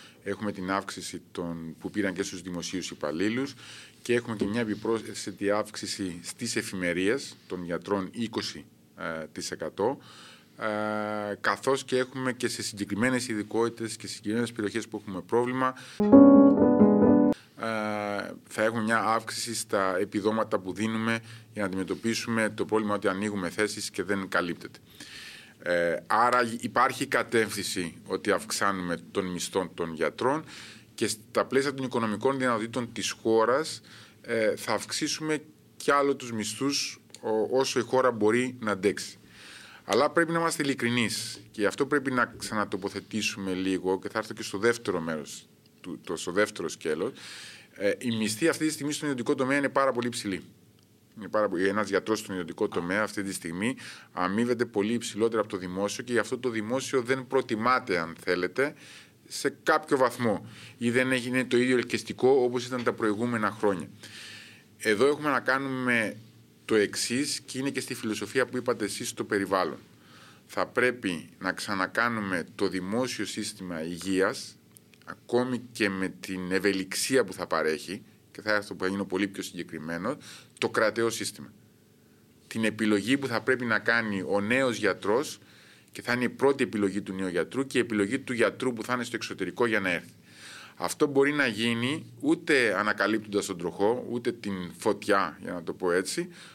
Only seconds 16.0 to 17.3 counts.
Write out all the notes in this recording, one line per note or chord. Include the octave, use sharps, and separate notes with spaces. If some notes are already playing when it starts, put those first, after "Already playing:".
Already playing: G#3
B3 C#4 D4
G#3
B3 D4
G#3
B3 D4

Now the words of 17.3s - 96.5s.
ε, θα έχουμε μια αύξηση στα επιδόματα που δίνουμε για να αντιμετωπίσουμε το πρόβλημα ότι ανοίγουμε θέσεις και δεν καλύπτεται. Ε, άρα υπάρχει κατεύθυνση ότι αυξάνουμε τον μισθό των γιατρών και στα πλαίσια των οικονομικών δυνατοτήτων της χώρας ε, θα αυξήσουμε κι άλλο τους μισθούς όσο η χώρα μπορεί να αντέξει. Αλλά πρέπει να είμαστε ειλικρινείς και γι' αυτό πρέπει να ξανατοποθετήσουμε λίγο και θα έρθω και στο δεύτερο μέρος, στο δεύτερο σκέλος. Ε, η μισθή αυτή τη στιγμή στον ιδιωτικό τομέα είναι πάρα πολύ ψηλή. Ένας γιατρός στον ιδιωτικό τομέα αυτή τη στιγμή αμείβεται πολύ υψηλότερα από το δημόσιο και γι' αυτό το δημόσιο δεν προτιμάται, αν θέλετε, σε κάποιο βαθμό ή δεν έχει το ίδιο ελκυστικό όπως ήταν τα προηγούμενα χρόνια. Εδώ έχουμε να κάνουμε το εξής και είναι και στη φιλοσοφία που είπατε εσείς στο περιβάλλον. Θα πρέπει να ξανακάνουμε το δημόσιο σύστημα υγείας ακόμη και με την ευελιξία που θα παρέχει και θα έρθω που θα γίνω πολύ πιο συγκεκριμένο το κρατέο σύστημα. Την επιλογή που θα πρέπει να κάνει ο νέος γιατρός και θα είναι η πρώτη επιλογή του νέου γιατρού και η επιλογή του γιατρού που θα είναι στο εξωτερικό για να έρθει. Αυτό μπορεί να γίνει ούτε ανακαλύπτοντας τον τροχό, ούτε την φωτιά, για να το πω έτσι,